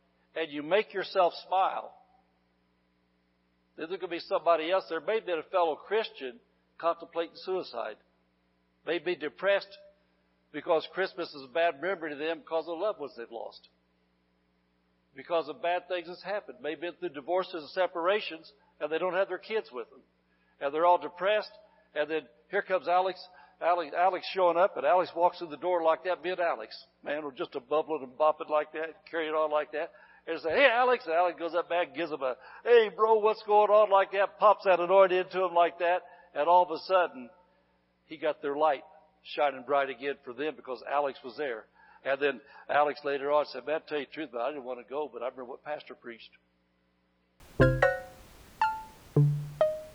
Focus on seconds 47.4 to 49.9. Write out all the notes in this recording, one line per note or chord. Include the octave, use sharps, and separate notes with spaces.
G1 C3 E4 C5 F6 G#6
C5 C#5 F#5 E6 F#6 A#6
A5 F6
D3
D#5